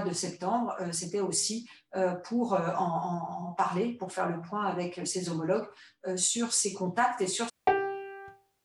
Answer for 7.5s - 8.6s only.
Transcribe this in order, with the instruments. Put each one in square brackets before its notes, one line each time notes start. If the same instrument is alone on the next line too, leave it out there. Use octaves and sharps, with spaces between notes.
[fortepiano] G4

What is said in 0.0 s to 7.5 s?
de septembre, c'était aussi pour en, parler, pour faire le point avec ses homologues sur ses contacts et sur